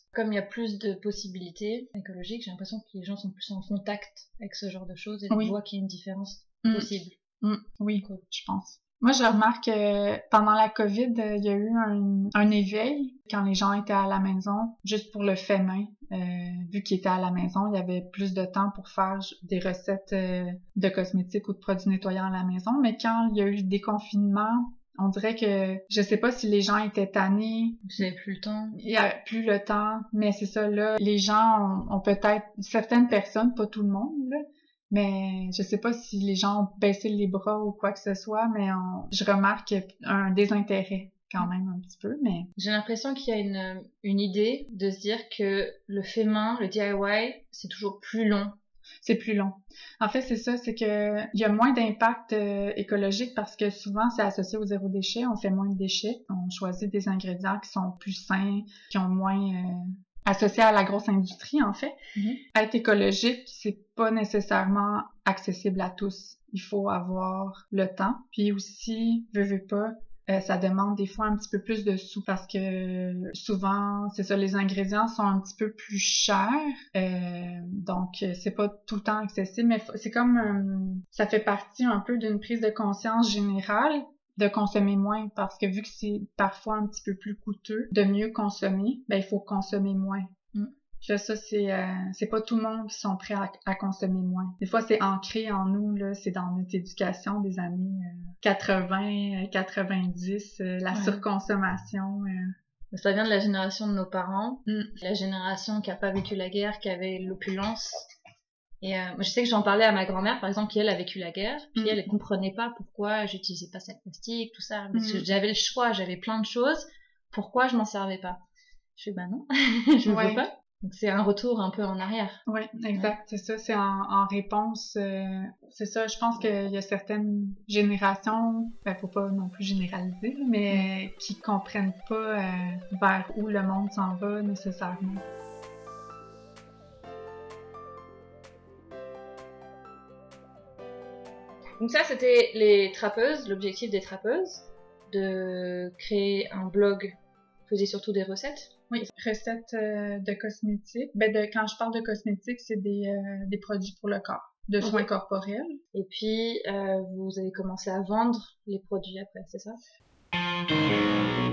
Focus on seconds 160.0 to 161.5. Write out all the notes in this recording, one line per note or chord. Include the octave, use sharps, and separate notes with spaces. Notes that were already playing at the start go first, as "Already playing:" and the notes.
F3
C#2 D#3 C5
G#2 B2 F#3
B1